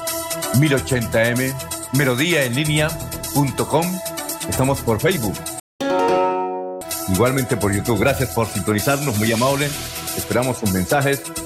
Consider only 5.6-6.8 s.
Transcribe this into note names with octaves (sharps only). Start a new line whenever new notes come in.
C#4
F#3
A#4
F#3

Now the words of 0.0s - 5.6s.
1080m, melodía en línea.com. Estamos por Facebook,